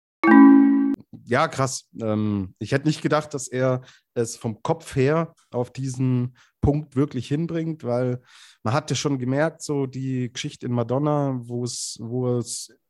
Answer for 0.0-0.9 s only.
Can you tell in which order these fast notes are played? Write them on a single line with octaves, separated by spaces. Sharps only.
E4 A3 C#4